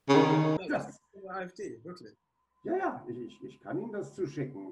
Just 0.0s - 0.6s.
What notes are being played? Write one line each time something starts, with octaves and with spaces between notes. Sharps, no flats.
C#3
D#3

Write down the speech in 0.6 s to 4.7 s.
man das von der AfD, wirklich. Ja, ja, ich, ich kann Ihnen das zuschicken.